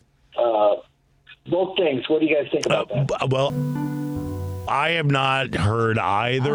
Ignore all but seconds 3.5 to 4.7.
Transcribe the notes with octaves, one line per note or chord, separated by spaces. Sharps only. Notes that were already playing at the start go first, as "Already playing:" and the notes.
Already playing: D3 F#3 B3
D4
F#2